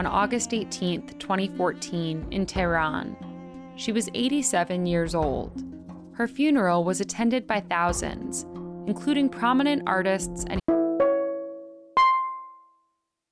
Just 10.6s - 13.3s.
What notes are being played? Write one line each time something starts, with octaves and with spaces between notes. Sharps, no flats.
E4
C#5
C6